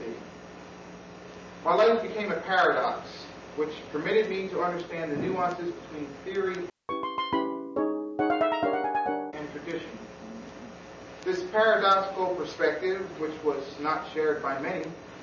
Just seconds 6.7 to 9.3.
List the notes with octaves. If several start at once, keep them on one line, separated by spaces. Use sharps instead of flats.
C#4 E4 G4 B4 C#6
C6
C6
C#4 E4 G4 B4 B5
D#4 G#4 C#5
D#4 G#4 C#5 F#5
F5
E5
A#5
D4 G4 A#4 C#5 F5
F#5
G#5
G#5
D4 G4 A#4 C#5 F#5